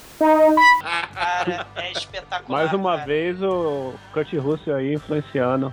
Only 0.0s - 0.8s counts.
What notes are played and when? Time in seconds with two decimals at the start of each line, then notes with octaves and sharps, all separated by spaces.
0.21 D#4
0.57 B5